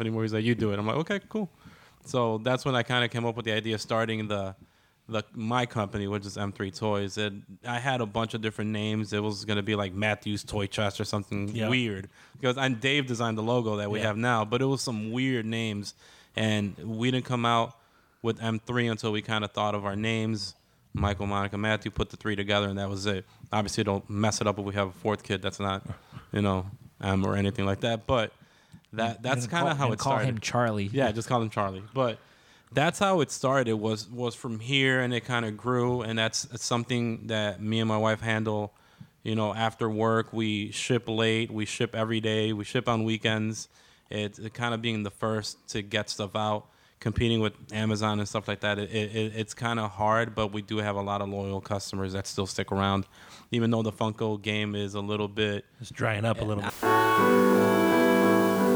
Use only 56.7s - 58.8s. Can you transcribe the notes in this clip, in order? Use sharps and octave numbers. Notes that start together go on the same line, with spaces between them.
A2 F#4
G3 B3
A2 E4
G3 B3
A2
G3 B3